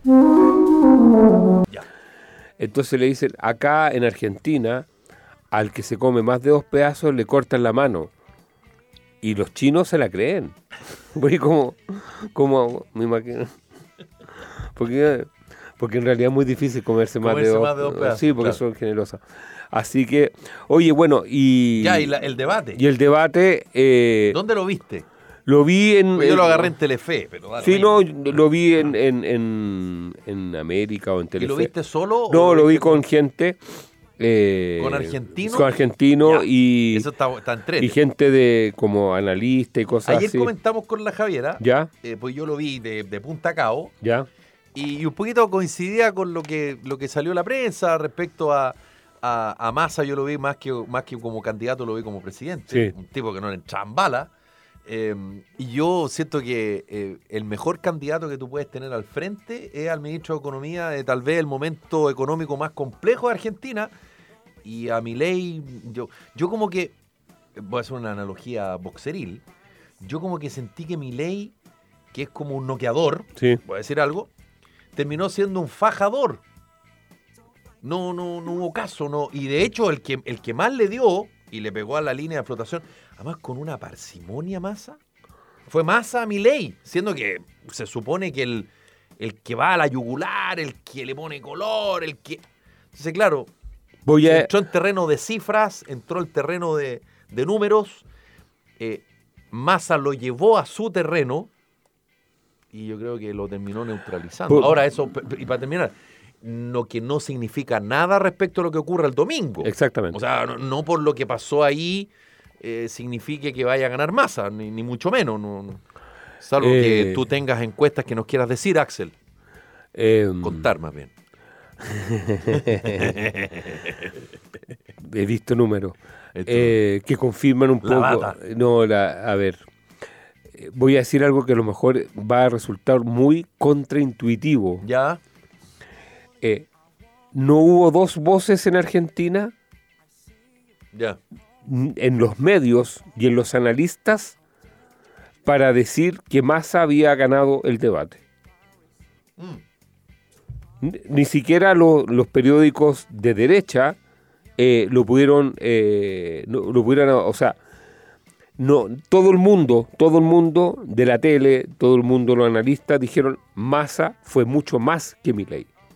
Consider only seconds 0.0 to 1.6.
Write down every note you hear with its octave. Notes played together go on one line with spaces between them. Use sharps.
C4
D#4
F#4
D#4
C4
A#3
A3
F#3
F#3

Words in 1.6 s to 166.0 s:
Ya. Entonces le dicen, acá en Argentina, al que se come más de dos pedazos le cortan la mano. Y los chinos se la creen. Porque como, como me imagino. Porque, porque en realidad es muy difícil comerse, más, de más de dos pedazos, Sí, porque claro. son generosas. Así que, oye, bueno, y... Ya, y la- el debate. y el debate... eh, ¿Dónde lo viste? lo vi en... Pues yo lo agarré en Telefe, pero Sí, no, lo vi en, en, en, en América o en ¿Y Telefe. lo viste solo? o No, lo vi con gente... eh, ¿Con argentinos? Con argentinos y, Eso está, está y gente de como analista y cosas Ayer así. comentamos con la Javiera, ¿Ya? eh, pues yo lo vi de, de punta a cabo, ¿Ya? y un poquito coincidía con lo que, lo que salió en la prensa respecto a, a, a Massa, yo lo vi más que, más que como candidato, lo vi como presidente. Sí. Un tipo que no le entraban bala. Eh, y yo siento que eh, el mejor candidato que tú puedes tener al frente es al ministro de Economía de tal vez el momento económico más complejo de Argentina. Y a mi ley, yo, yo como que, voy a hacer una analogía boxeril, yo como que sentí que mi ley, que es como un noqueador, Sí. voy a decir algo, terminó siendo un fajador. No, no, no hubo caso, no. Y de hecho, el que, el que más le dio y le pegó a la línea de flotación, además con una parsimonia masa, fue masa a mi ley, siendo que se supone que el, el que va a la yugular, el que le pone color, el que. Entonces, claro, Voy a... entró en terreno de cifras, entró en terreno de, de números. eh, Massa lo llevó a su terreno y yo creo que lo terminó neutralizando. Ahora, eso, y para terminar, lo que no significa nada respecto a lo que ocurra el domingo. Exactamente. O sea, no, no por lo que pasó ahí eh, signifique que vaya a ganar Massa, ni, ni mucho menos. No, no. Salvo que Eh. tú tengas encuestas que nos quieras decir, Axel. em, Contar más bien. he visto números eh, que confirman un La poco. bata. No, la, a ver. Voy a decir algo que a lo mejor va a resultar muy contraintuitivo. ¿Ya? Eh, no hubo dos voces en Argentina Ya. En los medios y en los analistas para decir que Massa había ganado el debate. N- Ni siquiera lo- los periódicos de derecha eh, lo pudieron, eh, no- lo pudieron, o sea, no, todo el mundo, todo el mundo de la tele, todo el mundo, los analistas dijeron Massa fue mucho más que Milei.